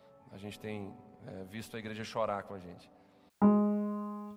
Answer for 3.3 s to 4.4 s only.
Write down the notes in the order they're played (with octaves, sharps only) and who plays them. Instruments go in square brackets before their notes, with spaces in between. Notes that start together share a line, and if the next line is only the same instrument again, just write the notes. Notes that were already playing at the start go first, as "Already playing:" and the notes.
[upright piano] G#3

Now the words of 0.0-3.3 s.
A gente tem é, visto a igreja chorar com a gente.